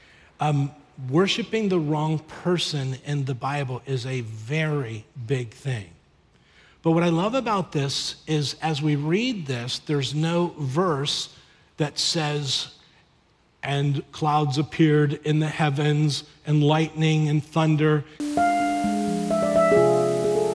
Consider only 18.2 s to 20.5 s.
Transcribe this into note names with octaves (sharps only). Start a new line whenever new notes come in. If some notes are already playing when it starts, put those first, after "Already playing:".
Already playing: D4
G#3 F5
D4
G#3
F3
G#3 E5
D5
F3 E5
G#4
C3 F4
F3
C3 G#4
A4